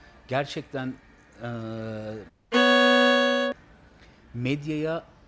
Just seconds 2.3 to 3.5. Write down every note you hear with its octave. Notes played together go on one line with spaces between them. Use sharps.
B3 C#5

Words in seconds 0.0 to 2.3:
gerçekten eee,